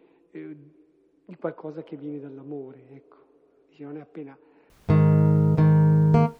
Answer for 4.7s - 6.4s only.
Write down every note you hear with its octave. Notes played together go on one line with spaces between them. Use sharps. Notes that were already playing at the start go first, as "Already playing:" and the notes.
G#2 D#3
G#2 D#3
A#3